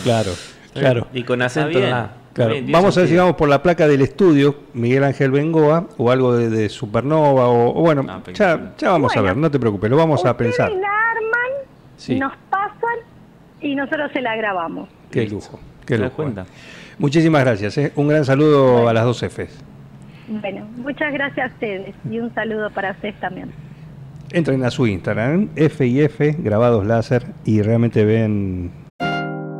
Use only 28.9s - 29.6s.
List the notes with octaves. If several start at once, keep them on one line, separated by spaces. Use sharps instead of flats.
D#3 G3 C4 F5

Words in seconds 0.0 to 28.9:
Claro, claro. Y con acento bien. nada. Claro, Bien, tiene vamos a ver si vamos por la placa del estudio, Miguel Ángel Bengoa, o algo de, de Supernova, o, o bueno, Ah, ya, ya vamos a ver, no te preocupes, lo vamos a pensar. la arman, Sí. nos pasan y nosotros se la grabamos. Qué Listo. lujo, qué ¿Te das lujo. cuenta? Muchísimas gracias, eh. un gran saludo a las dos Fs. Bueno, muchas gracias a ustedes y un saludo para ustedes también. Entren a su Instagram, FIF, grabados láser, y realmente ven